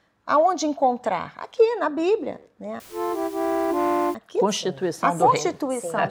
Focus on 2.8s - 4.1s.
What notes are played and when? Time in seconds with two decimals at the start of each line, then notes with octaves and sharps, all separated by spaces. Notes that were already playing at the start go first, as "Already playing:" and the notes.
2.92 F4 A4
3.11 E4 G4
3.30 E4 G4
3.69 D4 F4